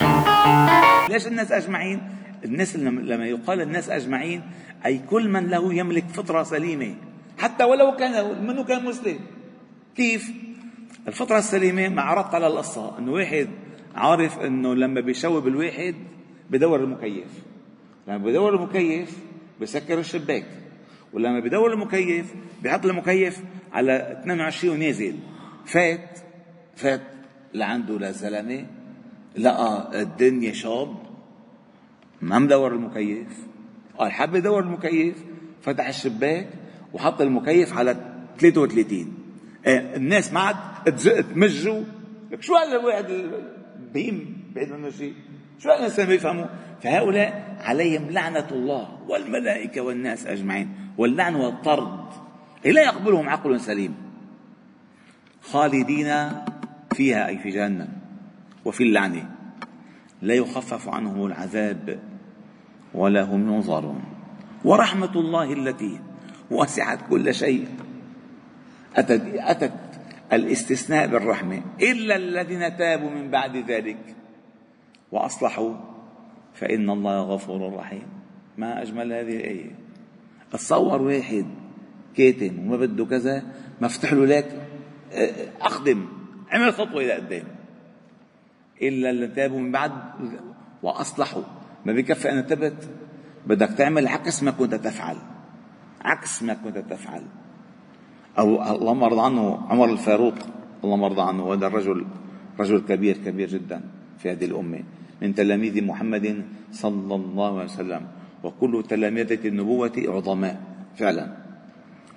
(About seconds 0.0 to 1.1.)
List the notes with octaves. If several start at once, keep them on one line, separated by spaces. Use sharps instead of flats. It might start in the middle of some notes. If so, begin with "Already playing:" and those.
D#2 D3
G#4
D3
E4 F4
A#4 C#5